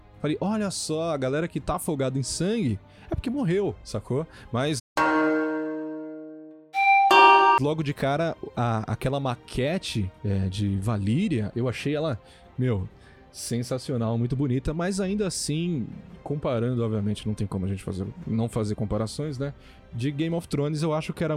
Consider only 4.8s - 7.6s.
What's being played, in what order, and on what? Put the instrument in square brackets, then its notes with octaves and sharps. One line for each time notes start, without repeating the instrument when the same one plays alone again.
[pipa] D#3
[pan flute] G5
[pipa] G4 [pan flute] A#5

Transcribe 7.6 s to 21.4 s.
logo de cara, a- aquela maquete é, de Valíria, eu achei ela, meu, sensacional, muito bonita, mas ainda assim, comparando, obviamente, não tem como a gente fazer, não fazer comparações, né? De Game of Thrones, eu acho que era